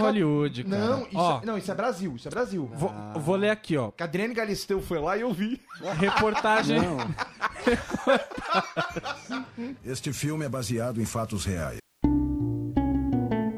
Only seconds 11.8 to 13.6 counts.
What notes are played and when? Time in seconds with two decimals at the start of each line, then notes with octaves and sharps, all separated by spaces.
12.04 C2 D4
12.40 A#2
12.76 C2 C#4
12.95 C#4
13.12 A#2 B3
13.31 A3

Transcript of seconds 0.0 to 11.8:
Hollywood, cara. Não, isso, Ó, é, não, isso é Brasil, isso é Brasil. vou, vou ler aqui, ó. Que a Adriane Galisteu foi lá e eu vi. Reportagem. Este filme é baseado em fatos reais.